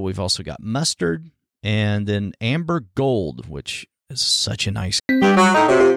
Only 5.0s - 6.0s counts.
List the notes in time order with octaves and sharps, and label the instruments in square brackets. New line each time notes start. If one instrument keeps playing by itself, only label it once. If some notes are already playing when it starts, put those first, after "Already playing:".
[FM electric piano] C4 B6
[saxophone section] G2 G4 [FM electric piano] G3
[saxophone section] F#3
[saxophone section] A2 D#4 [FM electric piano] A#5
[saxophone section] C3 [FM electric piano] F#4 C#5
[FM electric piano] F4 G4 C5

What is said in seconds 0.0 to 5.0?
we've also got mustard and then amber gold, which is such a nice